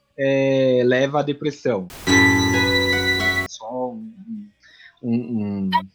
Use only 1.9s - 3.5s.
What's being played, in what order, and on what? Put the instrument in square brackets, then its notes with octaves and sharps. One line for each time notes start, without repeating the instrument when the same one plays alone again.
[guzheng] F#2 A2 A4 [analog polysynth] B6
[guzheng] B4 G#5 A#5
F#5
F#4 E5 F#5